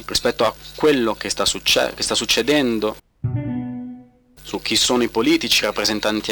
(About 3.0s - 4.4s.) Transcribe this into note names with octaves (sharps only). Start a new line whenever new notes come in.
B2
D4
B3